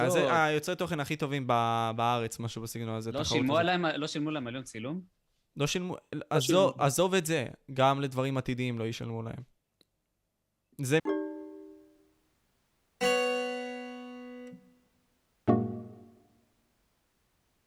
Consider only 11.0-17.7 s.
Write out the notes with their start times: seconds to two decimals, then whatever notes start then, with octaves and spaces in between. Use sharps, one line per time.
11.05 D#4 G4 D5
13.01 B3 C#5
15.48 G2 A#2 G#3 A#3 F#4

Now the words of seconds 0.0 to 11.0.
אז לקבוצות. זה היוצרי תוכן הכי טובים ב- בארץ, משהו בסגנון הזה. לא שילמו לא שילמו להם עליון צילום? לא שילמו, שילמו. עזוב- עזוב את זה, גם לדברים עתידיים לא ישלמו להם. זה